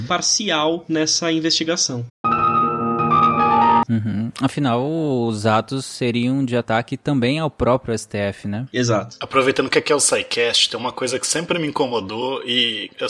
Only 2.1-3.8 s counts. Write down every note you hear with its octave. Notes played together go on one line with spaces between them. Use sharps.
A#2 D#6
E6
A#2 D#6
A#3
A#2
A#2 D#6
D6
A#2 D#6
A#3 G#5
A#2 A5
A#5